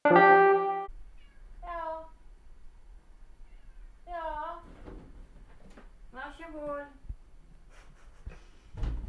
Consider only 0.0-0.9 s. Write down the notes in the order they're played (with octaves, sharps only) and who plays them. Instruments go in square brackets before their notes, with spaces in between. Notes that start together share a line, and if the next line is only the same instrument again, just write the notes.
[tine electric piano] D4
F3
G4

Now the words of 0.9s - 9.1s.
Ja. Ja. Varsågod.